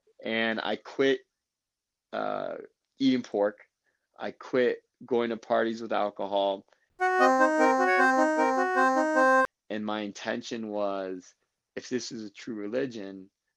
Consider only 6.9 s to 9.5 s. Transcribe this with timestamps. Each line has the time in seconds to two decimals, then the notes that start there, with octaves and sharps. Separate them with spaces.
7.01 F#4 F#5
7.20 C4 D#5
7.40 D#4 C5
7.59 C4 A#4
7.79 F#4
7.87 C#5
7.98 C4 C5
8.18 D#4
8.38 C4 A#4
8.57 F#4
8.76 C4 C5
8.96 D#4
9.16 C4 C5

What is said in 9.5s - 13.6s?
and my intention was, if this is a true religion,